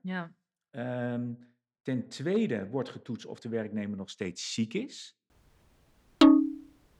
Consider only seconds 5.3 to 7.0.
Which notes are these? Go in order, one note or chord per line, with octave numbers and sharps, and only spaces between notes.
C#4 D#4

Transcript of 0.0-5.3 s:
ja, Ehm, ten tweede wordt getoetst of de werknemer nog steeds ziek is.